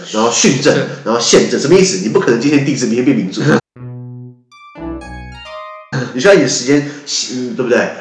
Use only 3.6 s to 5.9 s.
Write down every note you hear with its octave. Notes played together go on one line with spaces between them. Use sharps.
B2
D6
B1 E3 D4
B1 G#5 G#6 C#7
A#5 F6
D#5 C6 D6 D#6